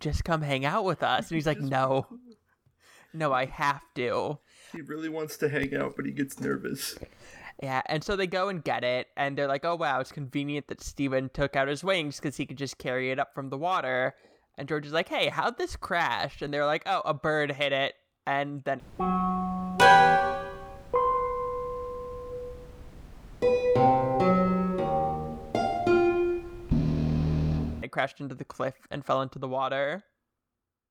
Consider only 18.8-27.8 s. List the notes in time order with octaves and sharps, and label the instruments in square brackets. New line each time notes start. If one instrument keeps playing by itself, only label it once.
[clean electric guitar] F#3 F#4
[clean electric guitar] E2 [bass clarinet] G4 [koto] B4 G#5 [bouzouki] C#5 G5
[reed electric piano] B4 C6
[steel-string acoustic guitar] B4
C3
F#3
D#2
F5
F4
[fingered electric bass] D#1 D#3 A#3 C#4